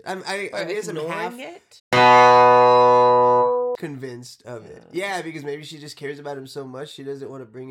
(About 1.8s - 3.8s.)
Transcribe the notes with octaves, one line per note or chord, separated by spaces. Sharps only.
B2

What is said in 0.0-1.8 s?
I'm, I, I guess I'm half it.